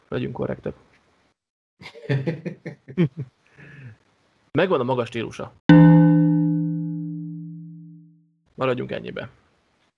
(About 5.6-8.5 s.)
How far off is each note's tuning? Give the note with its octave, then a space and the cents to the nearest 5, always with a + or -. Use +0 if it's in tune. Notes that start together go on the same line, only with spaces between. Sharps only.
E3 +0 D4 +15